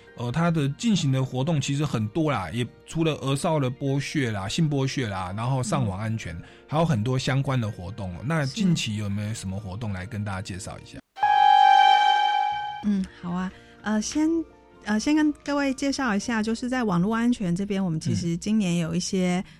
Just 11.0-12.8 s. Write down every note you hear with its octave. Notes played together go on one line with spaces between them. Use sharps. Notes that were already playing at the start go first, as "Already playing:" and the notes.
G5 G#5